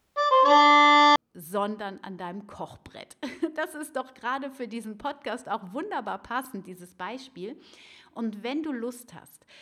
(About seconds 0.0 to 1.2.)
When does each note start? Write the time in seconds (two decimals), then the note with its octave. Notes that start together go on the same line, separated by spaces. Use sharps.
0.17 D5
0.31 C5
0.45 D4 D5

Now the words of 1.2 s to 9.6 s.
sondern an deinem Kochbrett. Das ist doch gerade für diesen Podcast auch wunderbar passend, dieses Beispiel. Und wenn du Lust hast,